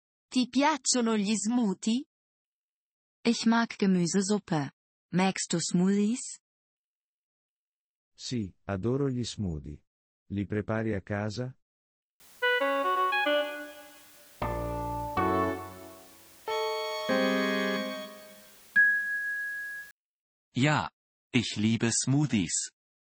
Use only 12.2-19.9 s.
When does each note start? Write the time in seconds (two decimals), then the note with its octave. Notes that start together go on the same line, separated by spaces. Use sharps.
12.43 B4
12.61 C#4
12.84 F#4
12.96 F#4
13.12 G#5
13.26 D4
14.42 A#1 D4
15.17 F#2 C#4 E4 F#4 A4
16.48 A4 D#5 C#6
17.09 G3 G#3 C4 C5 G5
18.76 G#6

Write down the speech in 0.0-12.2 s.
Ti piacciono gli smoothie? Ich mag Gemüsesuppe. Magst du Smoothies? Sì, adoro gli smoothie. Li prepari a casa?